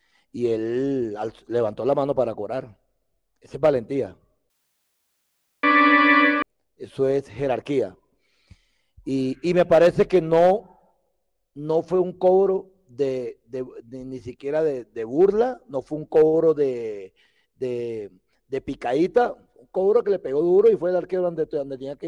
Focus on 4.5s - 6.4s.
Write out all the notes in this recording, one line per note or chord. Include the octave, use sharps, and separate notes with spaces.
C#4 D4 B4 D5